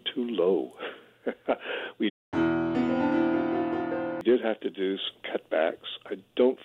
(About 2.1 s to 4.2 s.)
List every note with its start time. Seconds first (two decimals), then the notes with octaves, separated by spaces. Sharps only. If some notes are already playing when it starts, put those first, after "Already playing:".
2.33 E2 B2 E4
2.75 B3
2.88 C4
3.00 D4
3.12 E4
3.33 F4
3.52 F4
3.72 F4
3.91 C5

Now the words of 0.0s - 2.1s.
too low. we